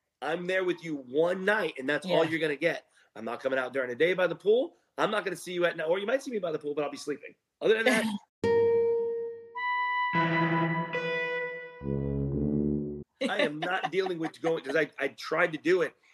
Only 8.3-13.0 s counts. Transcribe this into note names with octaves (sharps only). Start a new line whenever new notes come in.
A#4
B5
E3 F3
B4
C#2
D2